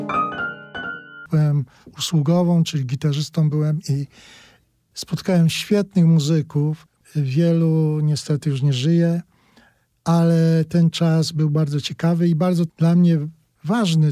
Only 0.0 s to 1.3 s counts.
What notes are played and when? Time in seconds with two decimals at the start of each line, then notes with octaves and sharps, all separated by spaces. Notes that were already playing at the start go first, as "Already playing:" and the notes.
Already playing: D3 G#3 D4
0.09 D6
0.14 D#6
0.32 F#6
0.38 F6
0.75 F#6
0.83 F6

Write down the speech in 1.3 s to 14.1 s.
powiem, usługową, czyli gitarzystą byłem i spotkałem świetnych muzyków. Wielu niestety już nie żyje, ale ten czas był bardzo ciekawy i bardzo dla mnie ważny